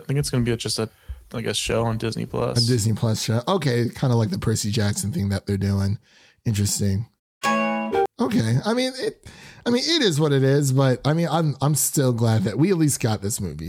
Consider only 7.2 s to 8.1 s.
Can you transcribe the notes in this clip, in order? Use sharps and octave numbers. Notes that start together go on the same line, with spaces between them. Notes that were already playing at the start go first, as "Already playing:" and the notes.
E3 A3 C#5
G4 A#4 G5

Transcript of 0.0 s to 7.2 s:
I think it's going to be just a like a show on Disney Plus. A Disney Plus show. Okay, kind of like the Percy Jackson thing that they're doing. Interesting.